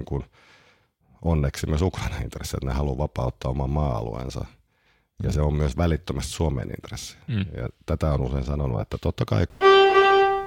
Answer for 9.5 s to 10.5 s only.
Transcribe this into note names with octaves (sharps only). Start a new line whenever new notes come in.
G4
G4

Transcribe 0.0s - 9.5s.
kuin onneksi myös Ukrainan intressi, että ne haluaa vapauttaa oman maa-alueensa. Ja se on myös välittömästi Suomen intressi. Mm. Ja tätä on usein sanonut, että totta kai